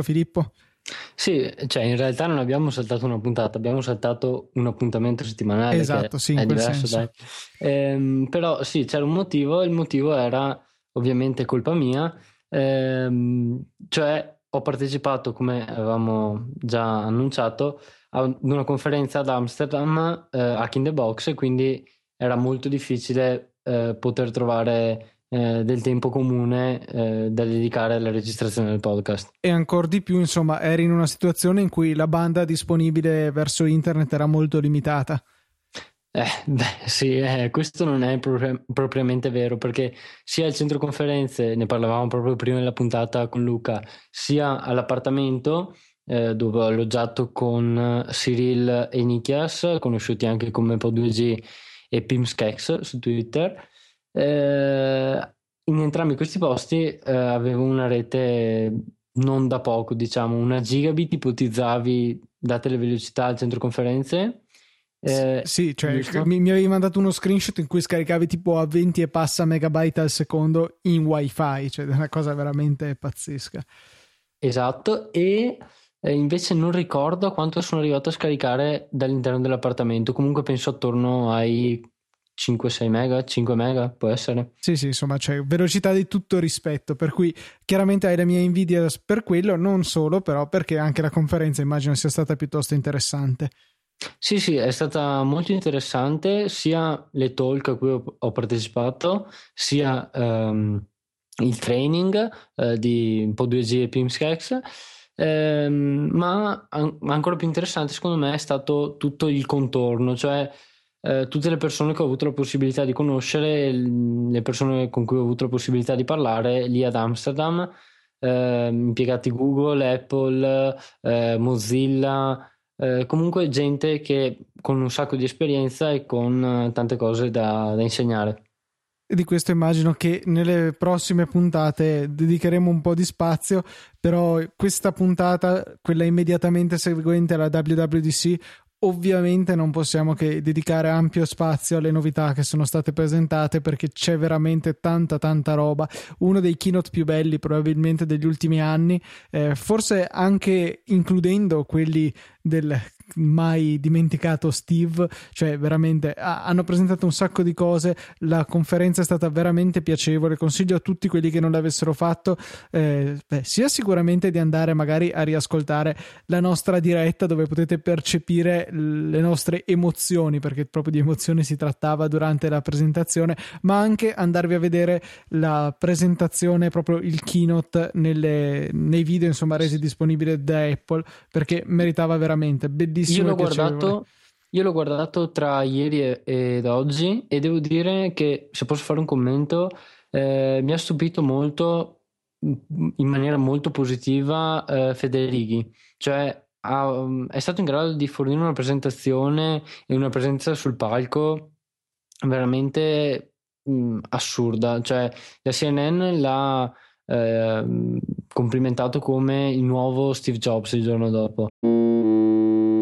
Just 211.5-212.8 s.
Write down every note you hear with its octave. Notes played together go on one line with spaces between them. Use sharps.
A#2
A2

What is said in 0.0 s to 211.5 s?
Filippo? Sì, cioè in realtà non abbiamo saltato una puntata, abbiamo saltato un appuntamento settimanale. Esatto, sì, è diverso. Ehm, però sì, c'era un motivo, il motivo era ovviamente colpa mia, ehm, cioè ho partecipato, come avevamo già annunciato, ad una conferenza ad Amsterdam, eh, Hack in the Box, quindi era molto difficile eh, poter trovare eh, del tempo comune eh, da dedicare alla registrazione del podcast. E ancora di più, insomma, eri in una situazione in cui la banda disponibile verso internet era molto limitata. Eh, beh, sì, eh, questo non è pro- propriamente vero perché sia al centro conferenze, ne parlavamo proprio prima della puntata con Luca, sia all'appartamento eh, dove ho alloggiato con Cyril e Nikias, conosciuti anche come Po2G e Pimskex su Twitter. Eh, in entrambi questi posti eh, avevo una rete non da poco, diciamo, una gigabit ipotizzavi date le velocità al centro conferenze eh, sì, cioè mi, mi, avevi mandato uno screenshot in cui scaricavi tipo a 20 e passa megabyte al secondo in wifi, cioè una cosa veramente pazzesca. Esatto, e eh, invece non ricordo quanto sono arrivato a scaricare dall'interno dell'appartamento, comunque penso attorno ai 5-6 mega, 5 mega può essere. Sì, sì, insomma, c'è velocità di tutto rispetto, per cui chiaramente hai la mia invidia per quello, non solo, però perché anche la conferenza immagino sia stata piuttosto interessante. Sì, sì, è stata molto interessante sia le talk a cui ho, ho partecipato, sia um, il training uh, di un po' 2G e Pimskex. Um, ma an- ancora più interessante secondo me è stato tutto il contorno, cioè uh, tutte le persone che ho avuto la possibilità di conoscere, le persone con cui ho avuto la possibilità di parlare lì ad Amsterdam, uh, impiegati Google, Apple, uh, Mozilla, eh, comunque gente che con un sacco di esperienza e con eh, tante cose da, da insegnare. E di questo immagino che nelle prossime puntate dedicheremo un po' di spazio, però questa puntata, quella immediatamente seguente alla WWDC, Ovviamente non possiamo che dedicare ampio spazio alle novità che sono state presentate perché c'è veramente tanta tanta roba. Uno dei keynote più belli probabilmente degli ultimi anni, eh, forse anche includendo quelli del mai dimenticato Steve, cioè veramente ah, hanno presentato un sacco di cose, la conferenza è stata veramente piacevole, consiglio a tutti quelli che non l'avessero fatto, eh, beh, sia sicuramente di andare magari a riascoltare la nostra diretta dove potete percepire le nostre emozioni, perché proprio di emozioni si trattava durante la presentazione, ma anche andarvi a vedere la presentazione, proprio il keynote nelle, nei video insomma resi disponibili da Apple, perché meritava veramente bellissimo bellissimo. Io l'ho, guardato, io l'ho guardato tra ieri ed oggi e devo dire che, se posso fare un commento, eh, mi ha stupito molto in maniera molto positiva eh, Federighi, cioè ha, è stato in grado di fornire una presentazione e una presenza sul palco veramente mh, assurda, cioè la CNN l'ha eh, complimentato come il nuovo Steve Jobs il giorno dopo.